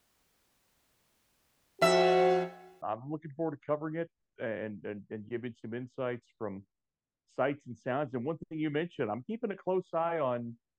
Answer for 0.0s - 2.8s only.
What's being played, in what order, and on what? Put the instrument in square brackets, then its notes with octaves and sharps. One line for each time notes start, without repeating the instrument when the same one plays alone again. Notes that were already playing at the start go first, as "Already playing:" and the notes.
[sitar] F2 E5 [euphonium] F#4